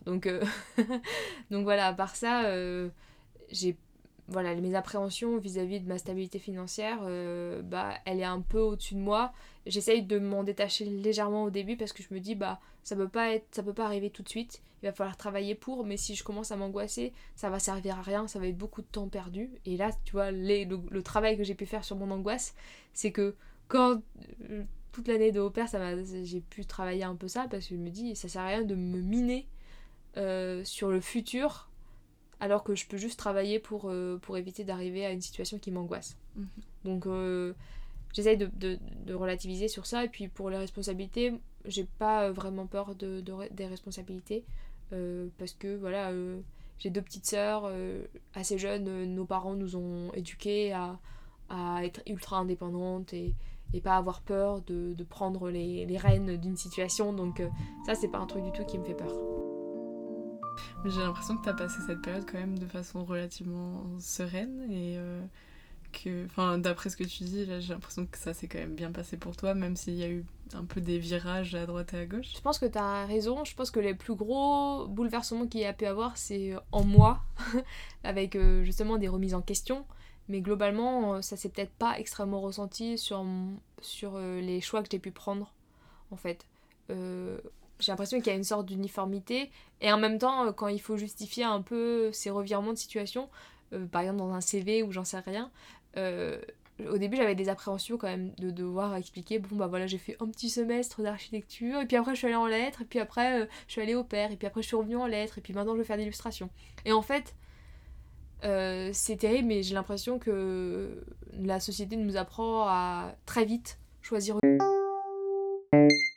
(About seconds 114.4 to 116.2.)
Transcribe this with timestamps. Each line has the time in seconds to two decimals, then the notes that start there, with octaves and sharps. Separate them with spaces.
114.43 C#3
114.60 G4
115.73 D3
115.90 C7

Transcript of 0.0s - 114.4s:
Donc, euh, Donc voilà, à part ça, j'ai voilà, mes appréhensions vis-à-vis de ma stabilité financière, bah, elle est un peu au-dessus de moi. J'essaye de m'en détacher légèrement au début parce que je me dis, bah, ça peut pas être, ça peut pas arriver tout de suite il va falloir travailler pour, mais si je commence à m'angoisser, ça va servir à rien, ça va être beaucoup de temps perdu. Et là, tu vois, le, travail que j'ai pu faire sur mon angoisse, c'est que quand euh, toute l'année de au j'ai pu travailler un peu ça, parce que je me dis, ça sert à rien de me miner euh, sur le futur, alors que je peux juste travailler pour, euh, pour éviter d'arriver à une situation qui m'angoisse. Mhm. Donc, j'essaye de, relativiser sur ça, et puis pour les responsabilités, j'ai pas vraiment peur de, des responsabilités. Euh, parce que voilà, euh, j'ai deux petites sœurs euh, assez jeunes, nos parents nous ont éduqués à, à être ultra indépendantes et, et, pas avoir peur de, de prendre les, les rênes d'une situation. Donc ça, c'est pas un truc du tout qui me fait peur. J'ai l'impression que tu as passé cette période quand même de façon relativement sereine et que, enfin, d'après ce que tu dis, j'ai l'impression que ça s'est quand même bien passé pour toi, même s'il y a eu un peu des virages à droite et à gauche. Je pense que tu as raison. Je pense que les plus gros bouleversements qu'il y a pu avoir, c'est euh, en moi, avec euh, justement des remises en question. Mais globalement, euh, ça s'est peut-être pas extrêmement ressenti sur, sur les choix que j'ai pu prendre, en fait. J'ai l'impression qu'il y a une sorte d'uniformité. Et en même temps, quand il faut justifier un peu ces revirements de situation, par exemple dans un CV ou j'en sais rien, euh, au début j'avais des appréhensions quand même de devoir expliquer bon bah voilà j'ai fait un petit semestre d'architecture et puis après je suis allée en lettres et puis après euh, je suis allée au père et puis après je suis revenue en lettres et puis maintenant je vais faire de l'illustration et en fait euh, c'est terrible mais j'ai l'impression que la société nous apprend à très vite choisir